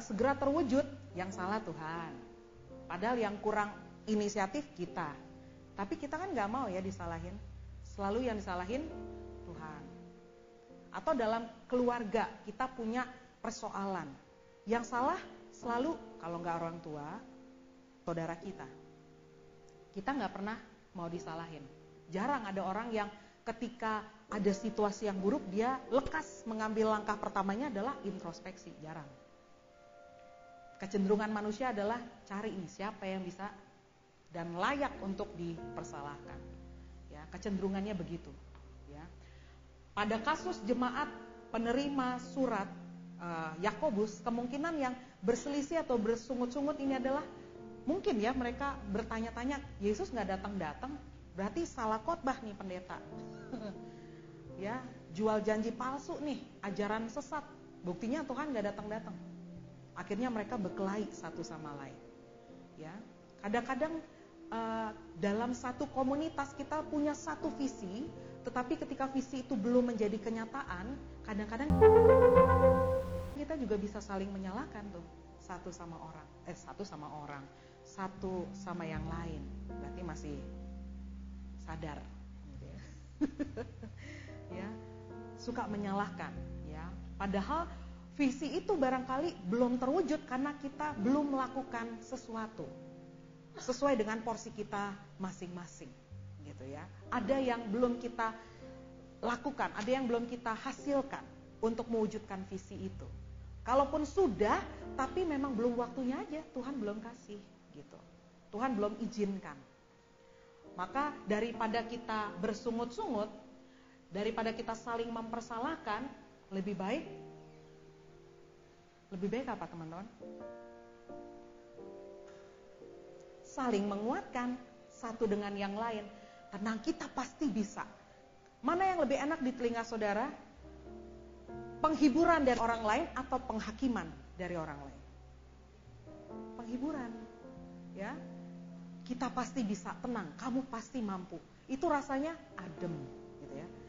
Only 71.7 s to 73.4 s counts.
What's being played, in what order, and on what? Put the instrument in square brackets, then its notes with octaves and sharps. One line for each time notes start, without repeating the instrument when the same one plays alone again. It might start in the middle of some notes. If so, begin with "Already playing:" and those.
Already playing: [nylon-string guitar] F2
[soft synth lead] A4
A#4
C5
B4
[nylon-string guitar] F2 [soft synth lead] C5
[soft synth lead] B4
C5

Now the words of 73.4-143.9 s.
kita juga bisa saling menyalahkan tuh satu sama orang, eh satu sama orang, satu sama yang lain, berarti masih sadar, gitu ya. ya, suka menyalahkan, ya. Padahal visi itu barangkali belum terwujud karena kita belum melakukan sesuatu sesuai dengan porsi kita masing-masing, gitu ya. Ada yang belum kita lakukan, ada yang belum kita hasilkan untuk mewujudkan visi itu. Kalaupun sudah, tapi memang belum waktunya aja, Tuhan belum kasih gitu. Tuhan belum izinkan. Maka daripada kita bersungut-sungut, daripada kita saling mempersalahkan, lebih baik lebih baik apa teman-teman? Saling menguatkan satu dengan yang lain. Tenang kita pasti bisa. Mana yang lebih enak di telinga saudara? Penghiburan dari orang lain atau penghakiman dari orang lain? Penghiburan ya. kita pasti bisa tenang, kamu pasti mampu. Itu rasanya adem, gitu ya.